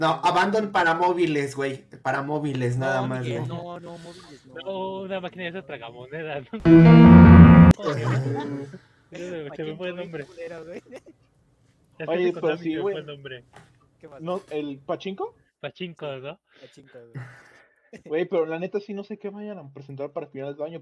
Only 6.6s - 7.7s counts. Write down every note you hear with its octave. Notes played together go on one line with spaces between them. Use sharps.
E3
A#3
F2
F2
F2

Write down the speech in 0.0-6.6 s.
No, Abandon para móviles, güey. Para móviles, No, nada más, no, no, móviles, no. No, una máquina de esas tragamonedas, ¿no?